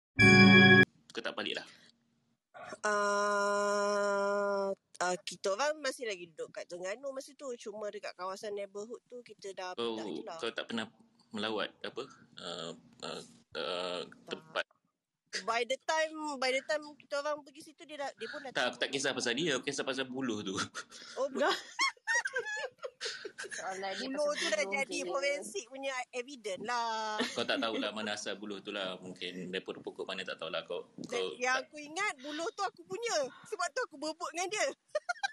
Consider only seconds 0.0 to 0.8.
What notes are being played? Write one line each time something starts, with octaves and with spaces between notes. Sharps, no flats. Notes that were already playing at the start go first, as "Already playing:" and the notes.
A2 C#3 G3 F#4 G#6 D7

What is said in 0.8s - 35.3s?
Kau tak balik lah. Uh, uh, kita orang masih lagi duduk kat Terengganu masa tu. Cuma dekat kawasan neighborhood tu kita dah Kau pindah je lah. kau tak pernah melawat apa uh, uh, uh, tempat By the time by the time kita orang pergi situ dia dah dia pun dah tak aku tak kisah pasal dia aku kisah pasal buluh tu Oh. Soalan dia buluh tu dah jadi je. forensik punya evidence lah. kau tak tahulah mana asal buluh tu lah mungkin daripada pokok mana tak tahulah kau kau yang tak, aku ingat buluh tu aku punya. Sebab tu aku berebut dengan dia.